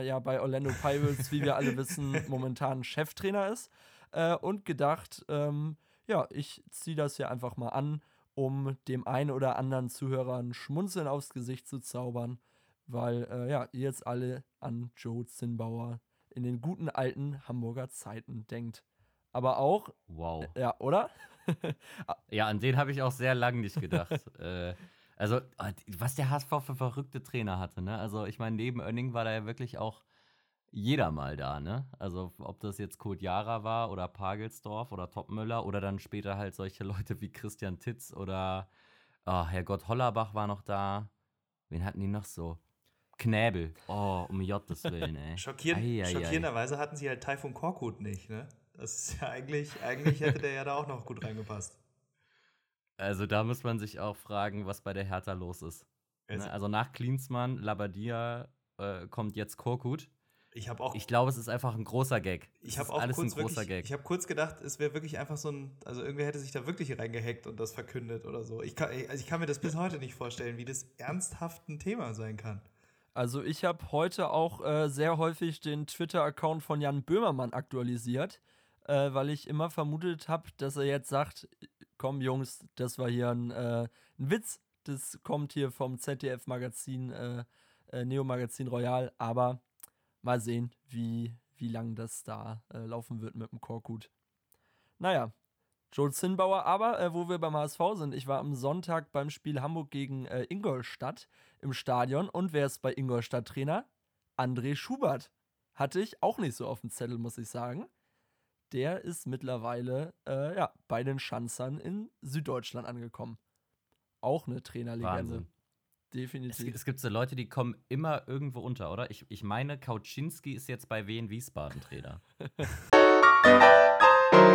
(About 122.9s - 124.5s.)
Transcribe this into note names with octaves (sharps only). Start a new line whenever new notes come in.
D#4 F#4 A4 C#5
C#6 D6 F6 A#6
G2 B3 D#5 A6
B4 D5 E5 G5 A5 A#6
C5 A5 A#5 D#6 G#6
D#3 F#3 E4 A#4 C5 C6